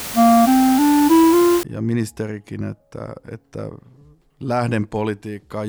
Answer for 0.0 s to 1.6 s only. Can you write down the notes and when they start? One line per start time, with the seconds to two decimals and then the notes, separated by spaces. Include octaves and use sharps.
0.16 A#3
0.47 C4
0.78 D4
1.10 E4
1.33 F4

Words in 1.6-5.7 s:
ja ministerikin, että, että lähden politiikkaan